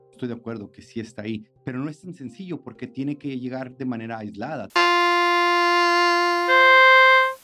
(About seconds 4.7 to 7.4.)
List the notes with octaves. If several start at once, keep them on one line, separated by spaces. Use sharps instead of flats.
F4
C5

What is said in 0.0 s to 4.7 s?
Estoy de acuerdo que sí está ahí, pero no es tan sencillo porque tiene que llegar de manera aislada.